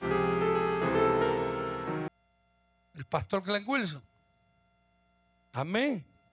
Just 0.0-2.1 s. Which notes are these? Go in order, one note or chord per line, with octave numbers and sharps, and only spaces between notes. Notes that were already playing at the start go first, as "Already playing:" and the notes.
Already playing: C#2 C3 F3 G4
G#4
A4
G#4
C#2 C3 E3 G#4
A4
A#4
D#3 F#3